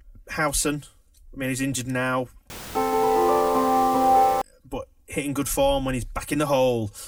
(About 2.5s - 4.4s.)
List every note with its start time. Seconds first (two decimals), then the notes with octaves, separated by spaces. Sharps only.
2.75 C4 A4
2.93 A4
3.03 B4
3.16 F3
3.29 D5
3.55 C4 G4
3.94 C4 B4
4.15 A4